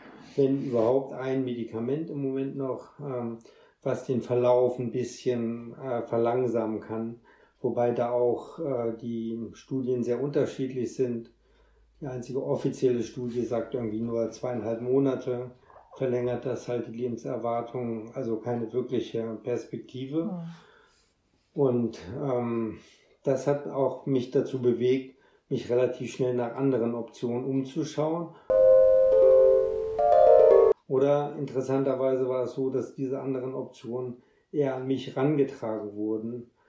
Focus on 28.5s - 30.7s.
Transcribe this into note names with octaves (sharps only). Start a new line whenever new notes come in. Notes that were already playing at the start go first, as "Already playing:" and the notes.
Already playing: C5 D#5
A4 C5
G4
A4
D5 F5
C5 D#5
A#4
A4
G4